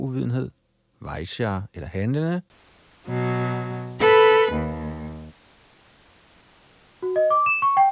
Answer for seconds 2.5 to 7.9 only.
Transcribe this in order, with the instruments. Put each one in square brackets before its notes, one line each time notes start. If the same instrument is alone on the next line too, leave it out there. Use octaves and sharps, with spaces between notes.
[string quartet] B2 F#3
A4 B4 B5
D#2
[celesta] F#4
D#5
D6
E7
C#6
G5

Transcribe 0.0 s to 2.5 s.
uvidenhed, vaishya eller handlende,